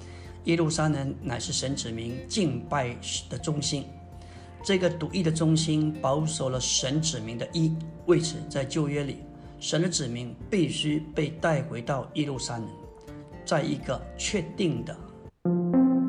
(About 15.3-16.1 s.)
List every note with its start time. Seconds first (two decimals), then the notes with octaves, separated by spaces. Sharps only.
15.45 F3
15.74 C4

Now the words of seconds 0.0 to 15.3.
耶路撒冷乃是神子民敬拜的中心。这个独一的中心保守了神子民的一，为此在旧约里，神的子民必须被带回到耶路撒冷，在一个确定的